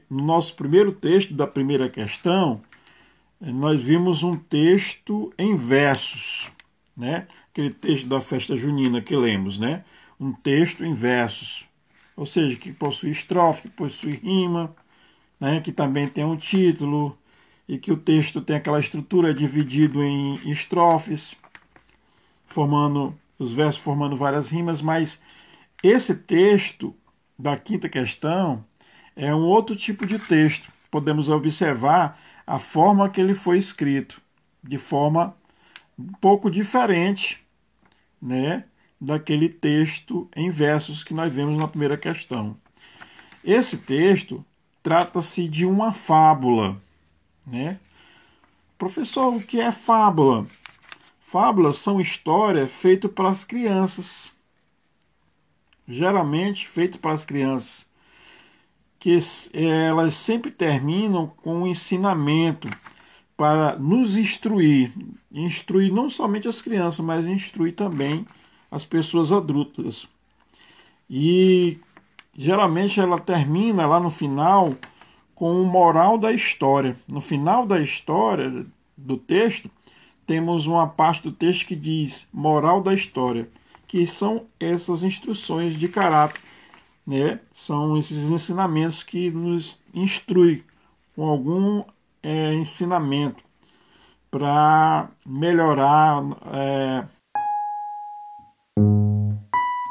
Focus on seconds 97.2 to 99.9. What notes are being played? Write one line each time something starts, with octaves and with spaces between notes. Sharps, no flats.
G#5
G#2
B5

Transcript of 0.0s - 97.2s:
no nosso primeiro texto da primeira questão, nós vimos um texto em versos, né? Aquele texto da festa junina que lemos, né? Um texto em versos ou seja, que possui estrofe, que possui rima, né, que também tem um título, e que o texto tem aquela estrutura dividido em estrofes, formando os versos formando várias rimas, mas esse texto da quinta questão é um outro tipo de texto. Podemos observar a forma que ele foi escrito, de forma um pouco diferente, né? daquele texto em versos que nós vemos na primeira questão. Esse texto trata-se de uma fábula. Né? Professor, o que é fábula? Fábulas são histórias feitas para as crianças. Geralmente feitas para as crianças. Que elas sempre terminam com um ensinamento para nos instruir. Instruir não somente as crianças, mas instruir também as pessoas adultas. E geralmente ela termina lá no final com o moral da história. No final da história do texto, temos uma parte do texto que diz moral da história, que são essas instruções de caráter, né? São esses ensinamentos que nos instrui com algum é, ensinamento para melhorar é,